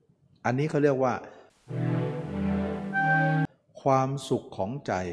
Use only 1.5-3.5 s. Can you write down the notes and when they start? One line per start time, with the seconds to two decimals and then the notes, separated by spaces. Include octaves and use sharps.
1.66 B2 D3 E3
2.21 E2 D3 G3
2.94 D#3 C#4 G5